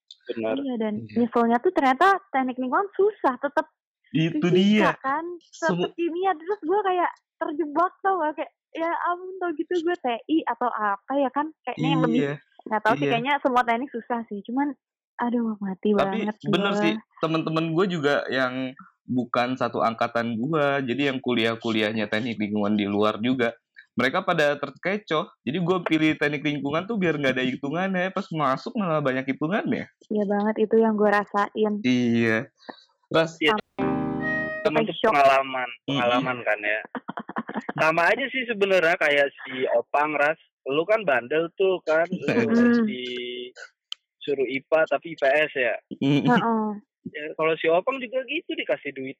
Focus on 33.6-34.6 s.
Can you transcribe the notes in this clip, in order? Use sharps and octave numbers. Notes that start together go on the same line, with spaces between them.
D#2 C3 G3
D#5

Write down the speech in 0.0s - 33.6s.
benar. iya dan Iya. nyeselnya tuh ternyata teknik lingkungan susah tetap Itu dia. kan? Tetap kimia terus gue kayak terjebak tau gak kayak ya ampun tau gitu gue TI atau apa ya kan? Kayaknya yang lebih Iya. nggak tahu sih Iya. kayaknya semua teknik susah sih cuman aduh mati Tapi banget bener sih temen-temen gue juga yang bukan satu angkatan gua jadi yang kuliah-kuliahnya teknik lingkungan di luar juga mereka pada terkecoh. Jadi gue pilih teknik lingkungan tuh biar nggak ada hitungannya pas masuk malah banyak hitungannya. Iya banget itu yang gue rasain. Iya Iya Sampai